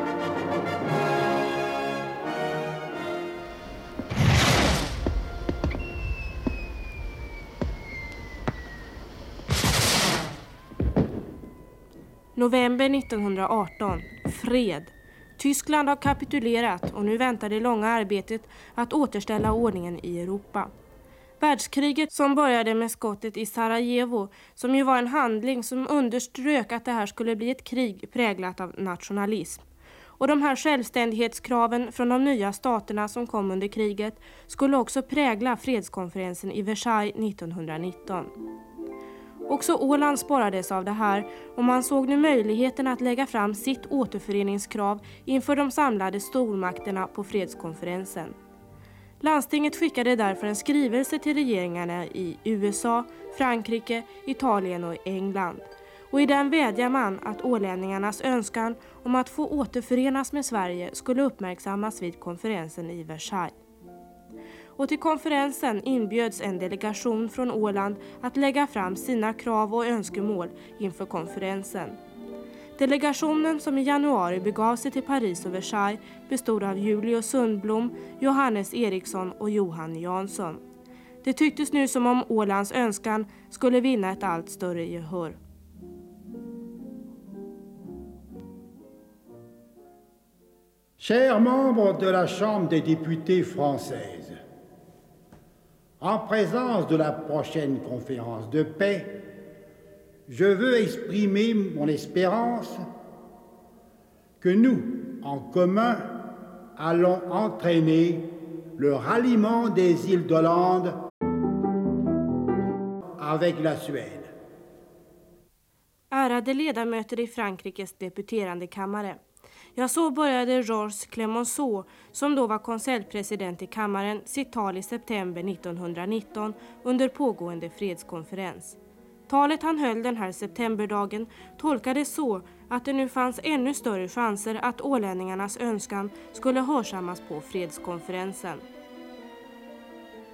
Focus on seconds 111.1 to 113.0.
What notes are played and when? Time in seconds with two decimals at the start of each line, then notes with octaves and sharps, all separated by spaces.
111.21 E2 A4
111.43 G3
111.63 G3 G4
111.85 E2
112.06 E2 E4
112.28 E1
112.48 G3 G4
112.69 G3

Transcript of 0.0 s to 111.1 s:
November 1918. Fred. Tyskland har kapitulerat och nu väntar det långa arbetet att återställa ordningen i Europa. Världskriget som började med skottet i Sarajevo, som ju var en handling som underströk att det här skulle bli ett krig präglat av nationalism. Och de här självständighetskraven från de nya staterna som kom under kriget skulle också prägla fredskonferensen i Versailles 1919. Också Åland sparades av det här och man såg nu möjligheten att lägga fram sitt återföreningskrav inför de samlade stormakterna på fredskonferensen. Landstinget skickade därför en skrivelse till regeringarna i USA, Frankrike, Italien och England. Och i den vädjar man att ålänningarnas önskan om att få återförenas med Sverige skulle uppmärksammas vid konferensen i Versailles och till konferensen inbjöds en delegation från Åland att lägga fram sina krav och önskemål inför konferensen. Delegationen som i januari begav sig till Paris och Versailles bestod av Julius Sundblom, Johannes Eriksson och Johan Jansson. Det tycktes nu som om Ålands önskan skulle vinna ett allt större gehör. Chers membres de la Chambre des députés française, en présence de la prochaine conférence de paix, je veux exprimer mon espérance que nous, en commun, allons entraîner le ralliement des îles d'Hollande